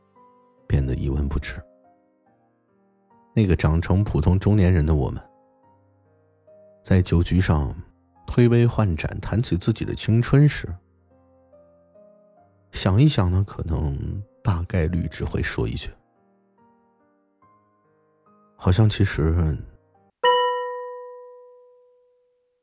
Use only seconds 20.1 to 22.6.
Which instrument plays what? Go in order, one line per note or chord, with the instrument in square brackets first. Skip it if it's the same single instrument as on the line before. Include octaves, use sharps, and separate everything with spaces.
[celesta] B4 B5 A#6 F#7